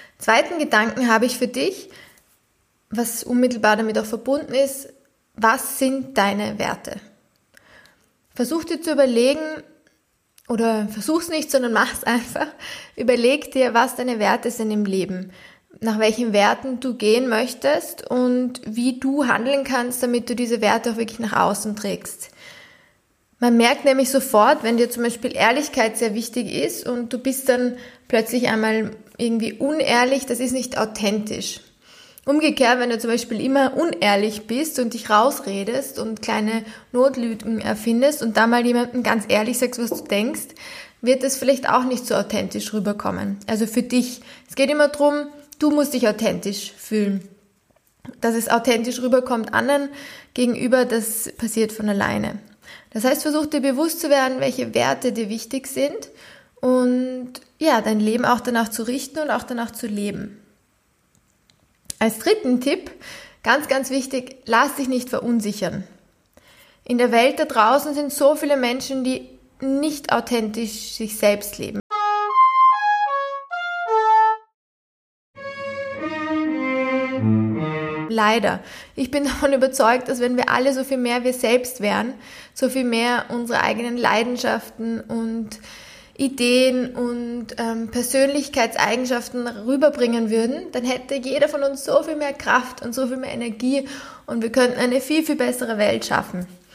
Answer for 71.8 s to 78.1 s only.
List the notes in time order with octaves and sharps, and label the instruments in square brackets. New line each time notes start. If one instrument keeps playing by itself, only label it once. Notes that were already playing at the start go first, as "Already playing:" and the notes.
[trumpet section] G#4
C6
G#5
C#5
F5
A4
[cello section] C#5
D#4
C4
A2
D#3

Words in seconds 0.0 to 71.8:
zweiten Gedanken habe ich für dich, was unmittelbar damit auch verbunden ist, was sind deine Werte? Versuch dir zu überlegen, oder versuch's nicht, sondern mach's einfach. Überleg dir, was deine Werte sind im Leben, nach welchen Werten du gehen möchtest und wie du handeln kannst, damit du diese Werte auch wirklich nach außen trägst. Man merkt nämlich sofort, wenn dir zum Beispiel Ehrlichkeit sehr wichtig ist und du bist dann plötzlich einmal irgendwie unehrlich, das ist nicht authentisch. Umgekehrt, wenn du zum Beispiel immer unehrlich bist und dich rausredest und kleine Notlügen erfindest und da mal jemandem ganz ehrlich sagst, was du denkst, wird es vielleicht auch nicht so authentisch rüberkommen. Also für dich. Es geht immer drum, du musst dich authentisch fühlen. Dass es authentisch rüberkommt anderen gegenüber, das passiert von alleine. Das heißt, versuch dir bewusst zu werden, welche Werte dir wichtig sind und ja, dein Leben auch danach zu richten und auch danach zu leben. Als dritten Tipp Ganz, ganz wichtig, lass dich nicht verunsichern. In der Welt da draußen sind so viele Menschen, die nicht authentisch sich selbst leben.